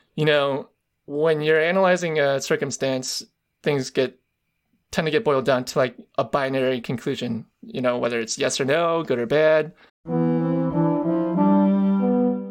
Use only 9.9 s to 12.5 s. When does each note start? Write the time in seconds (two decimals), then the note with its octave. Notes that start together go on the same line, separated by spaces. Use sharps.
10.08 E3 B3
10.40 C4
10.73 E3 D4
11.05 F3 E4
11.36 G3 D4
12.00 B3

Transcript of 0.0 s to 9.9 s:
you know, when you're analyzing a circumstance, things get tend to get boiled down to like a binary conclusion, you know, whether it's yes or no, good or bad,